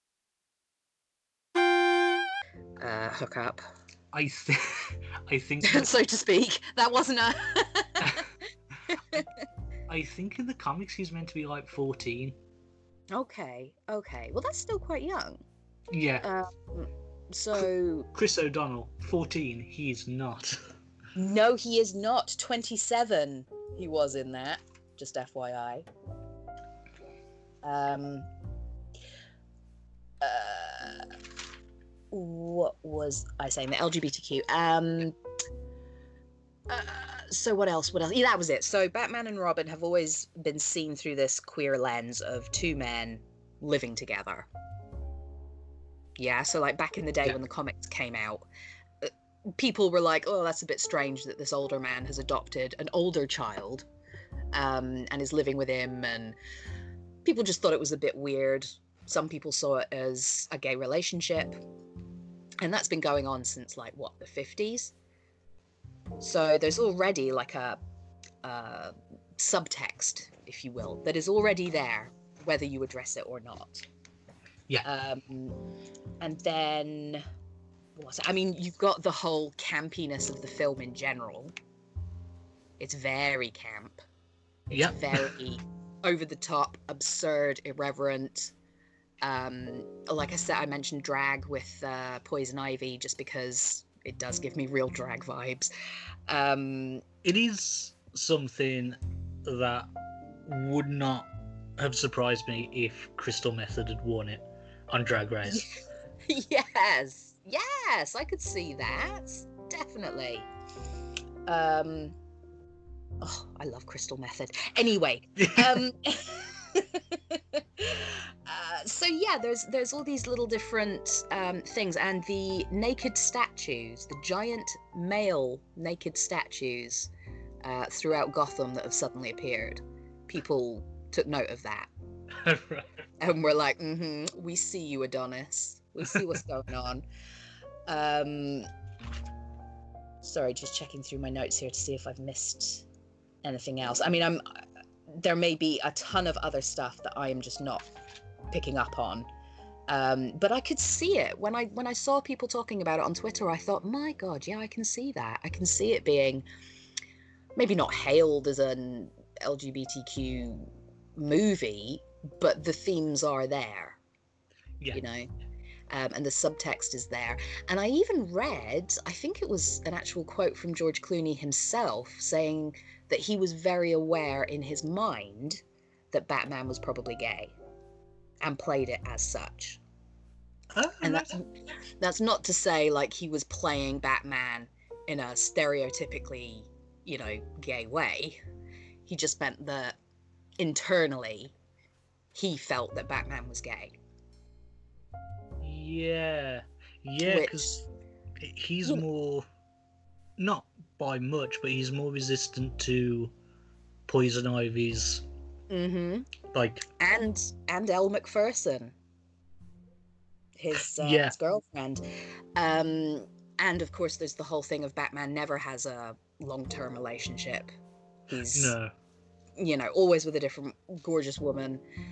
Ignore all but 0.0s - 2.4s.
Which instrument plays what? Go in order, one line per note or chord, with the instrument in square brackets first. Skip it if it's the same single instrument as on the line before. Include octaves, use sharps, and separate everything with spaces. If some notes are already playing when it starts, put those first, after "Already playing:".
[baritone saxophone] F4 [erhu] G5